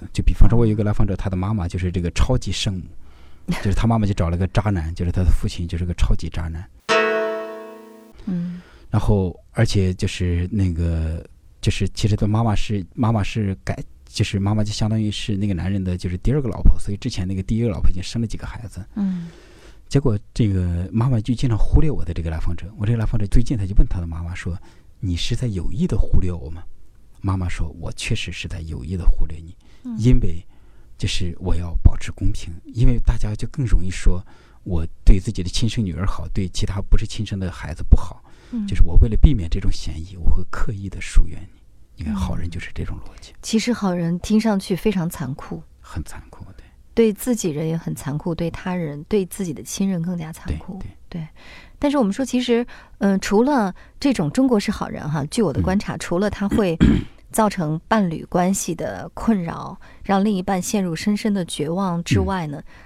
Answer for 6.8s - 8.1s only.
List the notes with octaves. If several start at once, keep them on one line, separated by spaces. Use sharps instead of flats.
A3 B3 E4 F#4 A#4 B4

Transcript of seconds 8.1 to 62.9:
嗯然后，而且就是那个，就是其实他妈妈是妈妈是改，就是妈妈就相当于是那个男人的就是第二个老婆，所以之前那个第一个老婆已经生了几个孩子。嗯结果这个妈妈就经常忽略我的这个来访者。我这个来访者最近他就问他的妈妈说：“你是在有意的忽略我吗？”妈妈说：“我确实是在有意的忽略你，因为就是我要保持公平，因为大家就更容易说我对自己的亲生女儿好，对其他不是亲生的孩子不好。嗯。就是我为了避免这种嫌疑，我会刻意的疏远你。你看，好人就是这种逻辑，其实好人听上去非常残酷，很残酷，对。对自己人也很残酷，对他人、对自己的亲人更加残对酷。对，但是我们说，其实，嗯、除了这种中国式好人哈，据我的观察，除了他会造成伴侣关系的困扰，让另一半陷入深深的绝望之外呢，